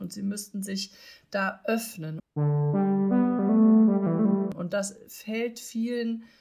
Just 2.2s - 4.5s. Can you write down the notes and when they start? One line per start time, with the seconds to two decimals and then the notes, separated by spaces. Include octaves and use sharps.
2.36 D3
2.74 G3
3.11 B3
3.39 G3
3.49 A3
3.87 G3
4.01 G3
4.06 E3
4.19 A3
4.25 G3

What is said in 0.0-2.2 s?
und sie müssten sich da öffnen.